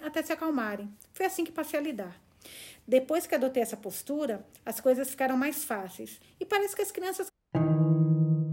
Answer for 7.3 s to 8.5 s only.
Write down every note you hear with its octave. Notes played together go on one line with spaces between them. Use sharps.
D#3 E3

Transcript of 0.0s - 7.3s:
até se acalmarem. Foi assim que passei a lidar. Depois que adotei essa postura, as coisas ficaram mais fáceis e parece que as crianças